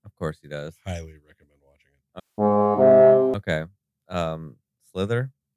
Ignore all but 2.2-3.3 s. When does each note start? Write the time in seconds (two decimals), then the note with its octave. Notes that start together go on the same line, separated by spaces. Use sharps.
2.39 G#2
2.77 C3